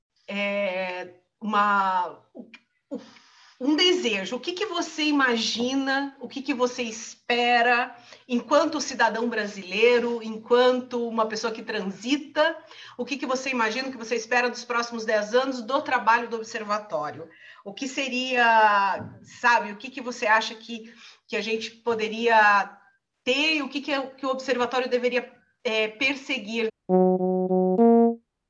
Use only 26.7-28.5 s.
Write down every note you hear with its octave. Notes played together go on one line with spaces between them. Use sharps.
F#3
F#3
F#3
A#3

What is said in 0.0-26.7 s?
é, uma um desejo. O que, que você imagina, o que, que você espera, enquanto cidadão brasileiro, enquanto uma pessoa que transita, o que, que você imagina, o que você espera dos próximos dez anos do trabalho do observatório? O que seria, sabe, o que, que você acha que, que a gente poderia ter o que, que, que o observatório deveria é, perseguir